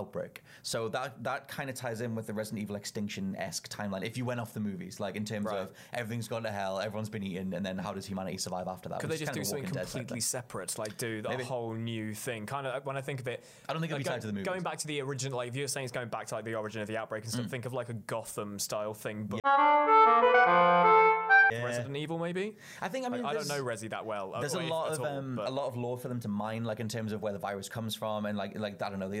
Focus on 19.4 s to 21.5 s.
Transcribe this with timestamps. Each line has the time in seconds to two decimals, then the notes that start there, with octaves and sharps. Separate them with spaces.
19.45 C#4
19.58 D4
19.87 A4
20.06 A#3
20.22 B4
20.34 F#5
20.46 F3
20.84 A4
21.30 G5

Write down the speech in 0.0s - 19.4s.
outbreak. So that that kind of ties in with the Resident Evil Extinction esque timeline. If you went off the movies, like in terms Right. of everything's gone to hell, everyone's been eaten, and then how does humanity survive after that? Could they just do something completely separate? Like do a whole new thing? Kind of when I think of it, I don't think it'll like, be tied to the movies. Going back to the original, like if you're saying it's going back to like the origin of the outbreak and stuff, think of like a Gotham style thing, but Mm.